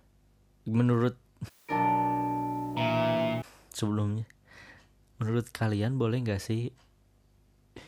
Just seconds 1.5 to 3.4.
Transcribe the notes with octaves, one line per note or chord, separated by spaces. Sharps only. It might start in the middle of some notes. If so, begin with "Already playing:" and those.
B1 D4 A#4 A5 D7
A#2 E3 A#5